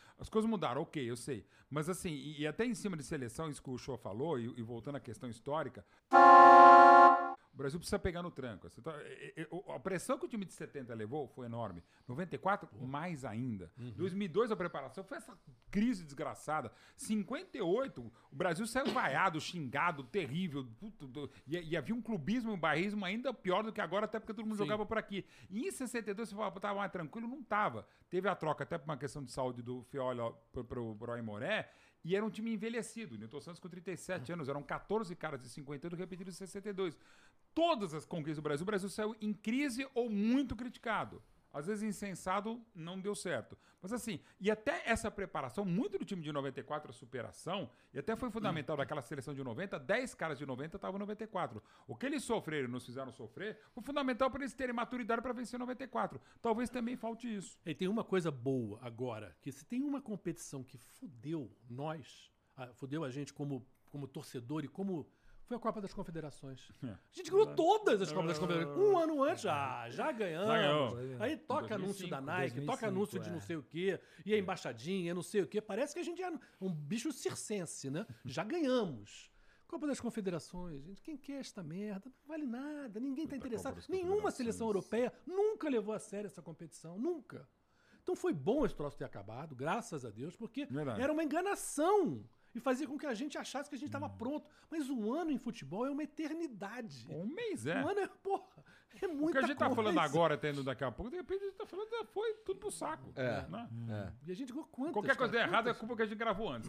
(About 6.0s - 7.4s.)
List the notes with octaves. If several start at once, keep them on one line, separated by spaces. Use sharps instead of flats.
C4 C#4 F4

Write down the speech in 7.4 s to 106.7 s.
o Brasil precisa pegar no tranco. E- e- o- a pressão que o time de 70 levou foi enorme. 94, mais ainda. 2002, a preparação foi essa crise desgraçada. 58, o Brasil saiu vaiado, xingado, terrível. puto, do- e, e havia um clubismo, um barrismo ainda pior do que agora, até porque todo mundo Sim. jogava por aqui. E em 62 você falava, tava mais tranquilo, não tava. Teve a troca até por uma questão de saúde do Fiola pro, pro, pro Aimoré, e era um time envelhecido. O Newton Santos com 37 anos, eram 14 caras de 51 repetidos em 62. Todas as conquistas do Brasil, o Brasil saiu em crise ou muito criticado. Às vezes insensado, não deu certo. Mas assim, e até essa preparação, muito do time de 94, a superação, e até foi fundamental daquela seleção de 90, 10 caras de 90 estavam em 94. O que eles sofreram e nos fizeram sofrer foi fundamental para eles terem maturidade para vencer 94. Talvez também falte isso. E tem uma coisa boa agora, que se tem uma competição que fudeu nós, fudeu a gente como, como torcedor e como. Foi a Copa das Confederações. É. A gente ganhou todas as Copas das Confederações. Um ano antes, ah, já ganhamos. Aí toca 2005, anúncio da Nike, 2005, toca anúncio de é. não sei o quê, e a embaixadinha, não sei o quê. Parece que a gente é um bicho circense, né? Já ganhamos. Copa das Confederações, gente, quem quer esta merda? Não vale nada, ninguém está interessado. Nenhuma seleção europeia nunca levou a sério essa competição, nunca. Então foi bom esse troço ter acabado, graças a Deus, porque Verdade. era uma enganação. E fazia com que a gente achasse que a gente estava Hum. pronto. Mas um ano em futebol é uma eternidade. Um mês é. Um ano é, porra, é O muita que a gente tá coisa. falando agora, tendo daqui a pouco, de repente a gente tá falando, é, foi tudo pro saco. É. né? É. E a gente ganhou quantas? Qualquer coisa cara? der errado é culpa que a gente gravou antes.